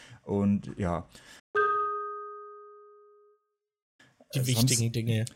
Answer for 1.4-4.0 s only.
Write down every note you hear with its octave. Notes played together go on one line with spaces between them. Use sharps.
G#4 D#6 G6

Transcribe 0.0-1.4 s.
Und ja.